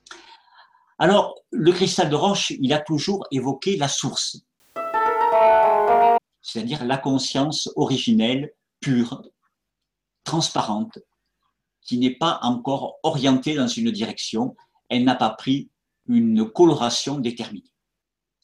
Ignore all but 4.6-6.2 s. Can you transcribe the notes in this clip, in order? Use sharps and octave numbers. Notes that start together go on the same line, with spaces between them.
E5
A4
A#4
A#5
A3
F#4
G#3
A#3
A#5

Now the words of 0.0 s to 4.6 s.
Alors, le cristal de roche, il a toujours évoqué la source,